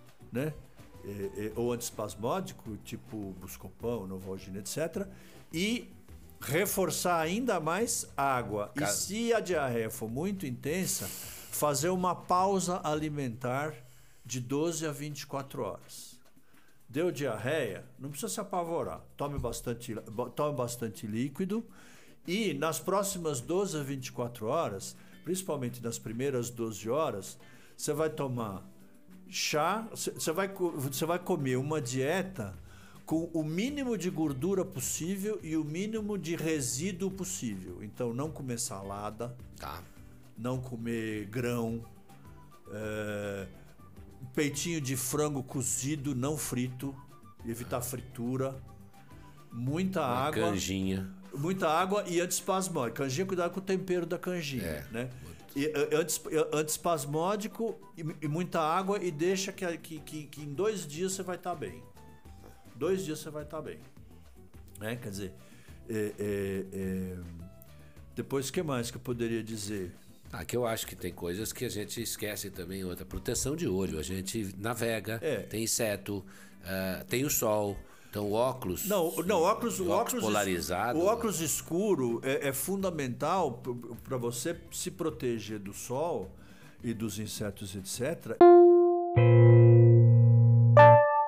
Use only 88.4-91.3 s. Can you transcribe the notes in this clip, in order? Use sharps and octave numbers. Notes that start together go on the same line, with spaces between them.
F4
A#2 B4 C5
D5 A5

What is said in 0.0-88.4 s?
né? É, é, ou antispasmódico, tipo Buscopan, Novalgina, etc. E reforçar ainda mais água. E se a diarreia for muito intensa, fazer uma pausa alimentar de 12 a 24 horas. Deu diarreia, não precisa se apavorar. Tome bastante, tome bastante líquido e nas próximas 12 a 24 horas principalmente nas primeiras 12 horas, você vai tomar chá, você vai, você vai comer uma dieta com o mínimo de gordura possível e o mínimo de resíduo possível. Então, não comer salada, tá. não comer grão, é, peitinho de frango cozido, não frito, evitar fritura, muita uma água. Canjinha muita água e antispasmódico. Canjinha, cuidado com o tempero da canjinha, é, né? E, antispasmódico e, e, muita água e deixa que, que, que, que, em dois dias você vai estar tá bem. Dois dias você vai estar tá bem. Né? Quer dizer, é, é, é... depois o que mais que eu poderia dizer? Aqui eu acho que tem coisas que a gente esquece também. Outra, proteção de olho. A gente navega, é. tem inseto, uh, tem o sol. Então, óculos. Não, não óculos, o óculos polarizado. O óculos escuro é, é fundamental para você se proteger do sol e dos insetos, etc.